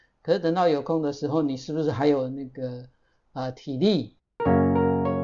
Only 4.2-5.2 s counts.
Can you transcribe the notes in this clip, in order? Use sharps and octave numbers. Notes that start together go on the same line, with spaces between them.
A#4
F#2 C#3 A#3 C#4 C#5
A#4
C#5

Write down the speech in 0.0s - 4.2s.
可是等到有空的时候，你是不是还有那个呃体力？